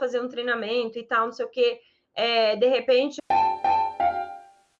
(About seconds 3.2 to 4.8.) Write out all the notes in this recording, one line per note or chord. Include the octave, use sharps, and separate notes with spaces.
G5 A5
G5 A5
F5 G5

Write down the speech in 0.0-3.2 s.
fazer um treinamento e tal, não sei o quê. É, de repente